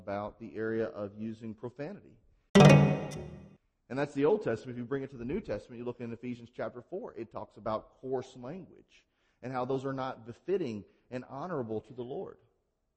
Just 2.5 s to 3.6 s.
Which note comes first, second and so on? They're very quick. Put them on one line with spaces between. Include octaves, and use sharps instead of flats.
G3 D3 D#3 C#4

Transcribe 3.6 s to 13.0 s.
And that's the Old Testament. If you bring it to the New Testament, you look in Ephesians chapter 4, it talks about coarse language and how those are not befitting and honorable to the Lord.